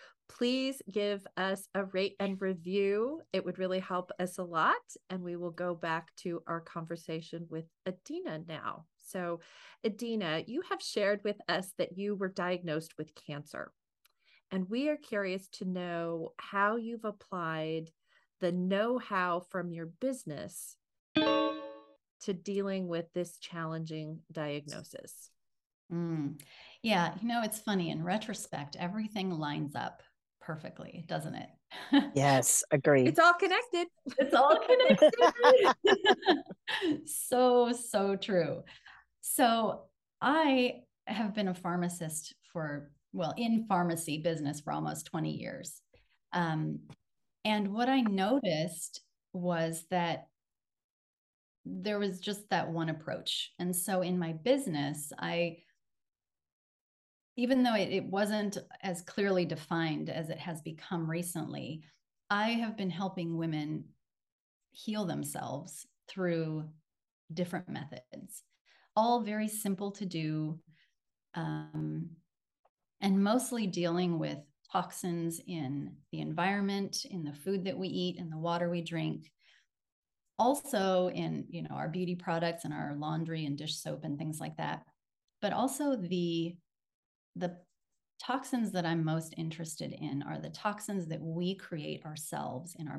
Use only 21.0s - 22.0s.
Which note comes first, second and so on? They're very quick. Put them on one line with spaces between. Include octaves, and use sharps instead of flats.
D#4 A4 C#5